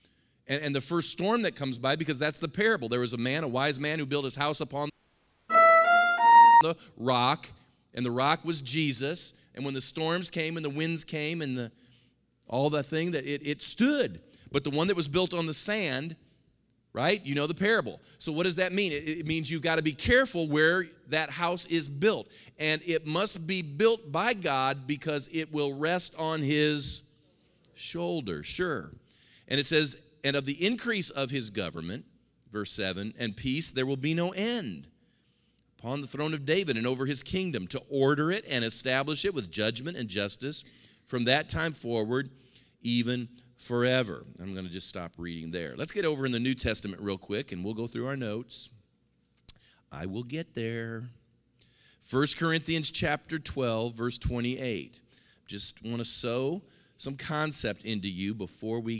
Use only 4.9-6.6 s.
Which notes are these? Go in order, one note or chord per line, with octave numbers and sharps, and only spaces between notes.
E5
F5
A#5